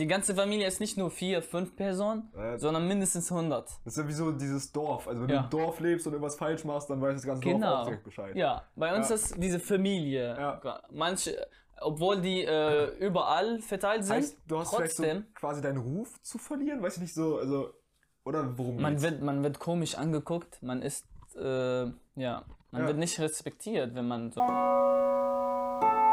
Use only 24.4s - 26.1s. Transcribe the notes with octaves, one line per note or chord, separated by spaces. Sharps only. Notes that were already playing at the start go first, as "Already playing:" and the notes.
Already playing: B3
C#5
A4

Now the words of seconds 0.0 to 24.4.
die ganze Familie ist nicht nur vier, fünf Personen, Ja. sondern mindestens 100. Das ist ja wie so dieses Dorf. Also wenn Ja. du im Dorf lebst und irgendwas falsch machst, dann weiß das ganze Dorf Genau. auch direkt Bescheid. Ja, bei uns Ja. ist diese Familie. Ja. Manche, obwohl die äh, überall verteilt sind, Heißt, du hast trotzdem, so quasi deinen Ruf zu verlieren? Weiß ich nicht so, also. Oder worum man geht's? wird, man wird komisch angeguckt, man ist, äh, ja, man Ja. wird nicht respektiert, wenn man so